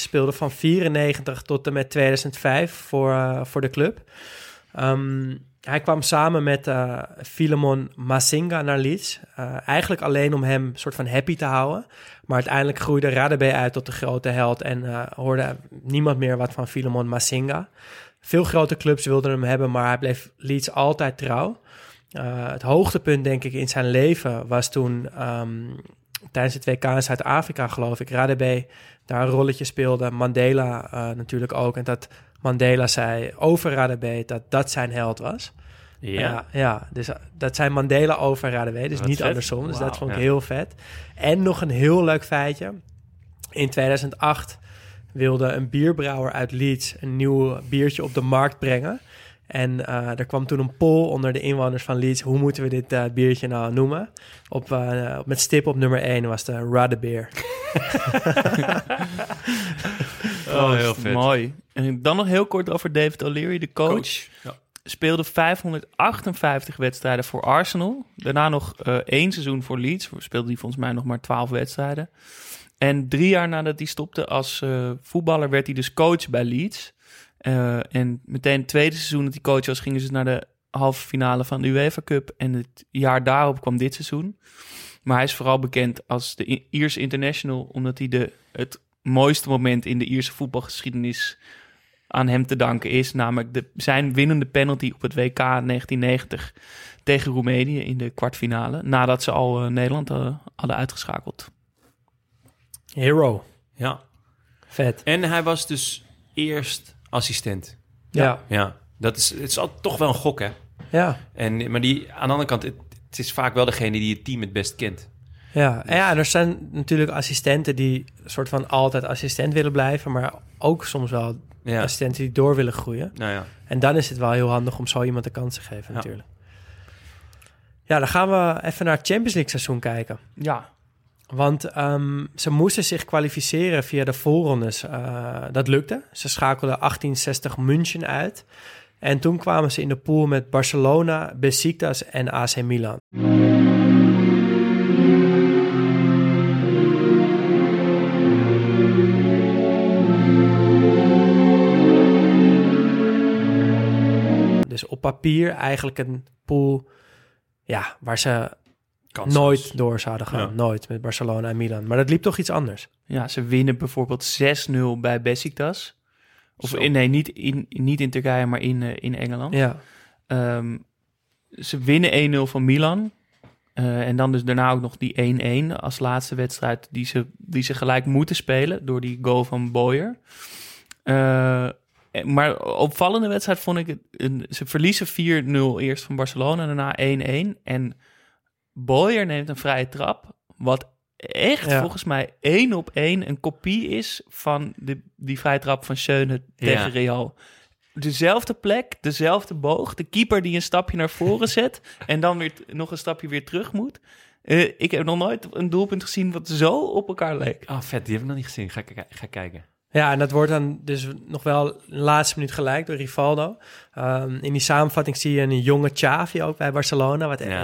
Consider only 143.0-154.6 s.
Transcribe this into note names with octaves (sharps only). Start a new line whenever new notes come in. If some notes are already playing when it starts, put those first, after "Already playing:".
A#2 F#3 C4 D#4
F#3 A#3 F4
C#3 F3 C4 F#4
C3 F3 C4
D#3 F#3 A#3 F4
C#3 F3 A3 C4
A#2 F#3 A#3 F4
F#3 A3 C#4
A#2 F3 C4 F4 A4
F#3 C4 F#4 A4 C5
C#3 F#3 C4 D#4 A4
C#3 A3 C#4
A#2 A3 C#4
F#3 A#3 D#4